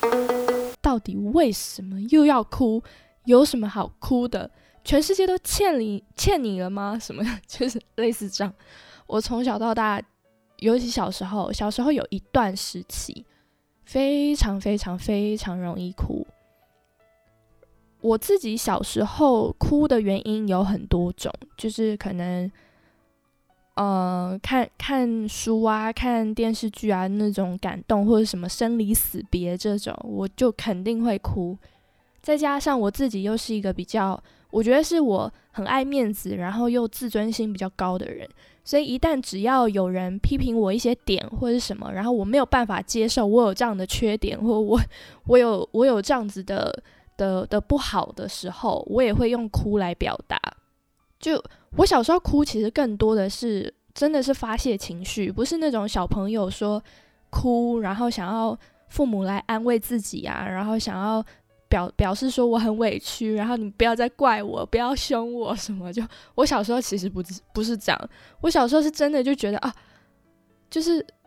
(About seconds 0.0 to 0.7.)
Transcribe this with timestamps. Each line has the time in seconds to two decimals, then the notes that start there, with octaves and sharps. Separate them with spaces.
0.03 A#3
0.12 B3
0.29 B3
0.48 B3